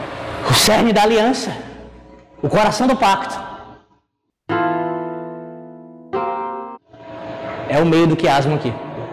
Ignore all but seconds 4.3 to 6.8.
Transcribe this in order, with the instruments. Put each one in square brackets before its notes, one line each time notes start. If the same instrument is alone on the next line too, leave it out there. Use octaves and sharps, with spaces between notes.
[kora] E3 B3 F4 A4
A#3 C4 G4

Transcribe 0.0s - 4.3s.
O cerne da aliança, o coração do pacto.